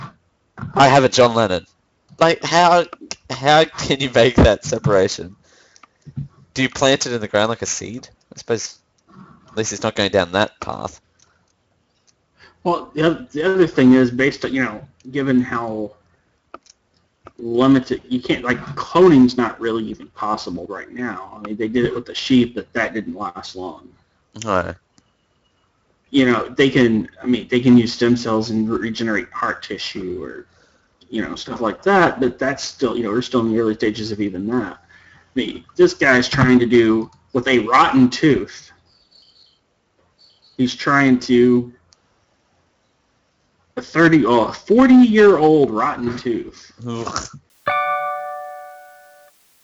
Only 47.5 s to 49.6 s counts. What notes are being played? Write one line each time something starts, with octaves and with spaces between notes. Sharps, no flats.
D5 F#5 D6